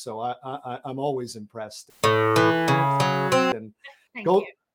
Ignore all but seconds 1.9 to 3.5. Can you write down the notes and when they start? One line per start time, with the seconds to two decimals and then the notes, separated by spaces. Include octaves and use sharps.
2.04 A2
2.36 E3
2.68 C#3
3.00 F#3
3.32 C4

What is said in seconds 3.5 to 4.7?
And Thank go,